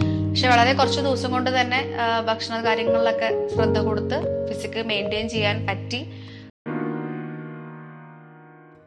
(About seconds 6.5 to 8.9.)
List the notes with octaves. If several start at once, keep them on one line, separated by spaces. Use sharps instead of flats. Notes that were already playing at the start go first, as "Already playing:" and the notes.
D#3 A#3 B3 D4 F4 F#4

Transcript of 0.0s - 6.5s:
പക്ഷെ വളരെ കുറച്ച് ദിവസം കൊണ്ട് തന്നെ ഭക്ഷണ കാര്യങ്ങളിലൊക്കെ ശ്രദ്ധ കൊടുത്ത് ഫിസിക്ക് മെയിന്റെയിൻ ചെയ്യാൻ പറ്റി.